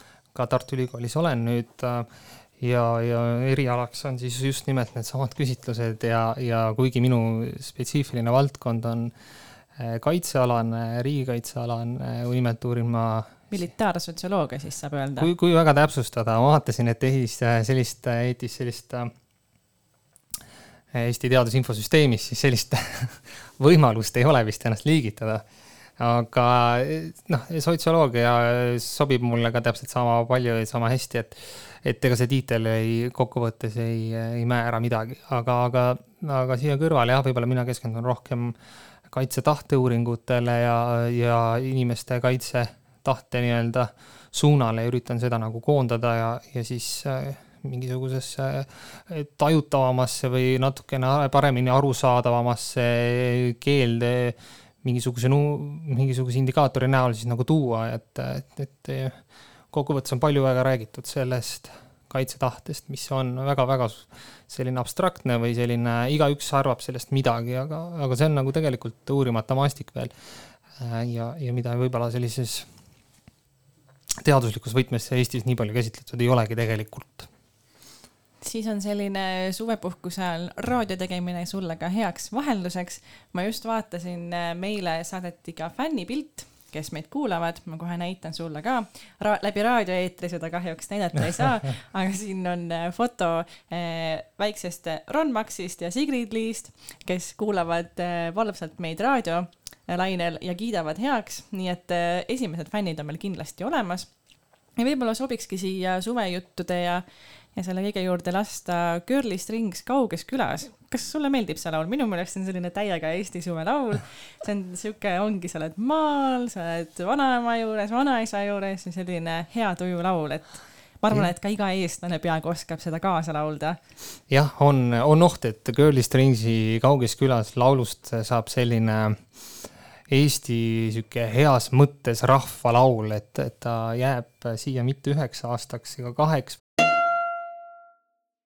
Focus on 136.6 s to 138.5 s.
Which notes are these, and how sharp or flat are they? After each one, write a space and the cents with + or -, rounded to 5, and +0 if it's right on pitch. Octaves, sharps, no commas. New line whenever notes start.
F5 -25